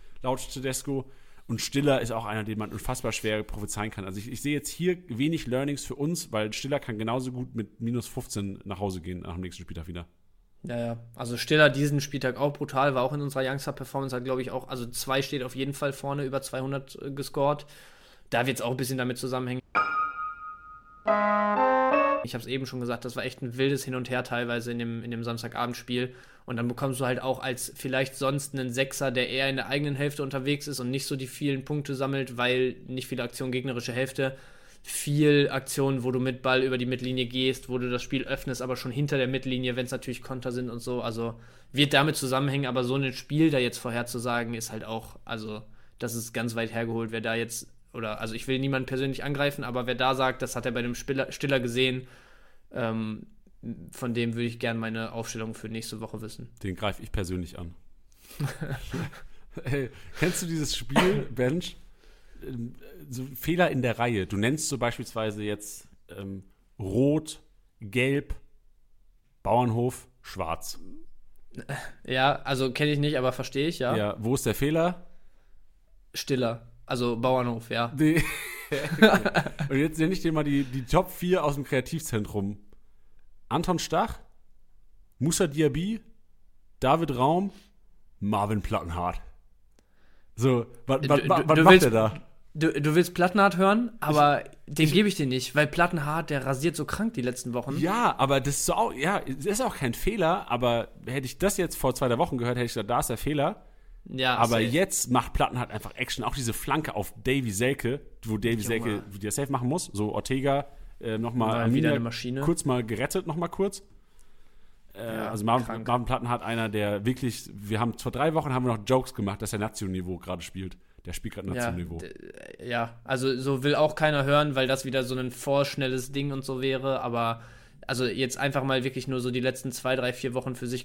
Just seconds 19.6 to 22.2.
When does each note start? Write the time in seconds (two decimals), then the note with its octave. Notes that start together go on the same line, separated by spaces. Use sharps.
19.75 D#6 F6 D7
21.08 G#3 E5 D#6
21.56 C4 A5
21.91 D4 C#5 D#5 E7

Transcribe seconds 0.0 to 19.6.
laut Tedesco. Und Stiller ist auch einer, den man unfassbar schwer prophezeien kann. Also ich, ich, sehe jetzt hier wenig Learnings für uns, weil Stiller kann genauso gut mit minus 15 nach Hause gehen nach dem nächsten Spieltag wieder. Ja, ja. Also Stiller diesen Spieltag auch brutal, war auch in unserer Youngster-Performance, hat glaube ich auch, also zwei steht auf jeden Fall vorne, über 200 äh, gescored. Da wird es auch ein bisschen damit zusammenhängen.